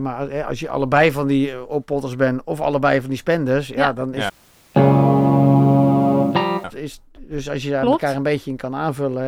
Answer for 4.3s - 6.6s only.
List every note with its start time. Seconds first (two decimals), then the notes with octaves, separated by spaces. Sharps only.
4.76 C#2 F#2 A#2 C#3
6.35 F3 G3 A#5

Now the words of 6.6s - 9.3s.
Het, is Dus als je daar Klopt. elkaar een beetje in kan aanvullen.